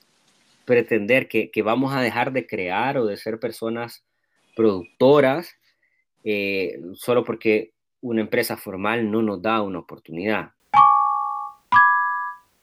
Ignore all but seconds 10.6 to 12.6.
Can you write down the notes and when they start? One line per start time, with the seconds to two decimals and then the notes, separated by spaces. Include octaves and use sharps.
10.74 G#5 A5 C#6 D6
11.72 B5 D6 G#6